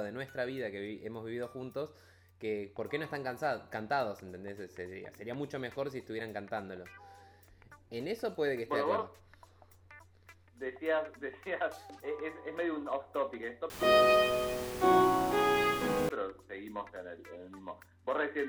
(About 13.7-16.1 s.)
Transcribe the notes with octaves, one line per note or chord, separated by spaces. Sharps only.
B2 G#3 B3 F#4 D#5
B2 F#3 C#4 E4 F#4
G#4
D#3 G#3 B3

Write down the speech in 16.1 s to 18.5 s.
pero seguimos en el, en el mismo. Vos recién